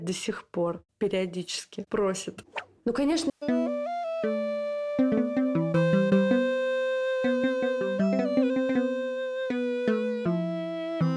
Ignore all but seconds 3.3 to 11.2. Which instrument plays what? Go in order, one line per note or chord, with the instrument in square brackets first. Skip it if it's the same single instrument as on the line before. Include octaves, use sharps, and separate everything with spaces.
[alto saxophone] D4
[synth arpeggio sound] B3 [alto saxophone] E4
[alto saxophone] D5
F5
E5
[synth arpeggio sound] A3 [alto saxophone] D5
[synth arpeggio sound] C4
A3
B3
C4
E3
[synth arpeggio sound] E3 [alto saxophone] C5
[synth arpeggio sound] G3
[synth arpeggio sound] G3 [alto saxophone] C5
[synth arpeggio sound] B3
B3
C4
B3
G3
[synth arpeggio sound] G3 [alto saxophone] E5
[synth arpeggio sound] C4
B3
[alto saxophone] D5
[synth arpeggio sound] C4
[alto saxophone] B4
C5
[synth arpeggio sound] C4
C4
B3
[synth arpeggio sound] B3 [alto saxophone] B4
[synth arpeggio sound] A3
[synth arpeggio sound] F3 [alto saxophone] E4
[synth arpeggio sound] E3 [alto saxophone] C4